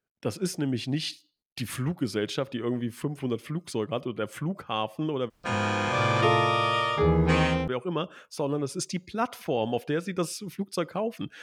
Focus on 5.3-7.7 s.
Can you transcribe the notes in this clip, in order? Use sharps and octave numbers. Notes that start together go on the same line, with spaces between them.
G#2 B2 D#3 F3
A2 C3 D5
F4 A4 A#4 D#5
D#2 E3 G#4
D#3 C4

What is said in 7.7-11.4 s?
wer auch immer, sondern es ist die Plattform, auf der sie das Flugzeug kaufen.